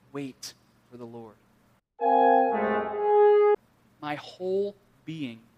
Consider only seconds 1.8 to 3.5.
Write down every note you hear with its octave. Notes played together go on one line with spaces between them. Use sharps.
C4 A#4 F5 G5 G#5
C2 F#2 G#3 A3
G#4